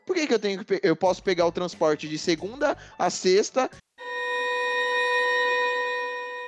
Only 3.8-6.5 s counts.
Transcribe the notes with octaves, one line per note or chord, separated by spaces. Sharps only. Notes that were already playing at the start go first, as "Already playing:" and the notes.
B4 A#6